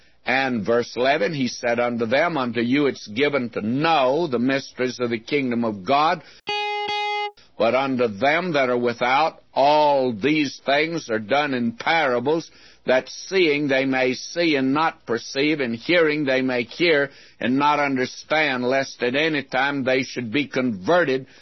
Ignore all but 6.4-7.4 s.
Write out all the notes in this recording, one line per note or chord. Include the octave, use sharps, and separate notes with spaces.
G#4
G#4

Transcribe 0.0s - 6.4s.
And verse 11, he said unto them, Unto you it's given to know the mysteries of the kingdom of God,